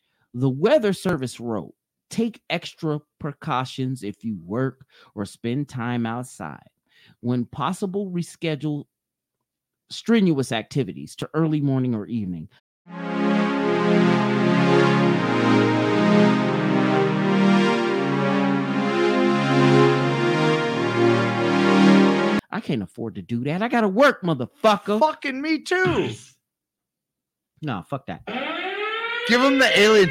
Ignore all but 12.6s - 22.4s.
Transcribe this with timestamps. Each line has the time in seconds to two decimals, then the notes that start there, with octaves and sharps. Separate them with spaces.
12.85 F3 G#3 C#4
13.57 C3 F3 G#3
14.27 C#3 F3 G#3 C#4 F4
14.97 A#2 G#3 C4 D#4 A#4
15.69 C3 F3 G#3 D#4
16.39 C3 D#3 G3
17.09 G3 A#3 F4 A#4
17.80 C#3 G3 C#4
18.50 G#3 C4 F4
19.21 C#3 G#3 C4 F4
19.92 D#3 A#3 F4 A#4
20.62 A#2 G3 C#4 F4
21.33 D#3 G3 C#4 F4 A#4
22.04 F3 G#3 C#4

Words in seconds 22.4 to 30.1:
I can't afford to do that. I got to work, motherfucker. Fucking me too. No, fuck that. Give him the alien